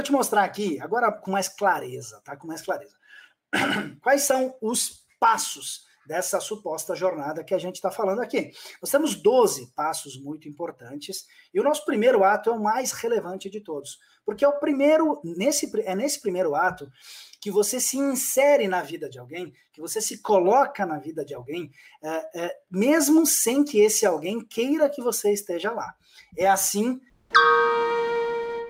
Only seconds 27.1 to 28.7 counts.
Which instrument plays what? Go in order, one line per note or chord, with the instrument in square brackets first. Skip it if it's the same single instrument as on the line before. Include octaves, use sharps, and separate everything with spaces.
[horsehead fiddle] A#4 [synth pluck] C#6 D#6 G6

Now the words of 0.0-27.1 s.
te mostrar aqui, agora com mais clareza, tá? Com mais clareza. Quais são os passos dessa suposta jornada que a gente está falando aqui. Nós temos 12 passos muito importantes, e o nosso primeiro ato é o mais relevante de todos, porque é o primeiro, nesse, é nesse primeiro ato que você se insere na vida de alguém, que você se coloca na vida de alguém, é, é, mesmo sem que esse alguém queira que você esteja lá. É assim